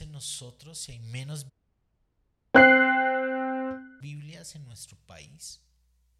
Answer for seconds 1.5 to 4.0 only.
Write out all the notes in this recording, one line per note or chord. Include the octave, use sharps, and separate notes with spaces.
C4 F#6 C7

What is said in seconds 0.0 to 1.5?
en nosotros si hay menos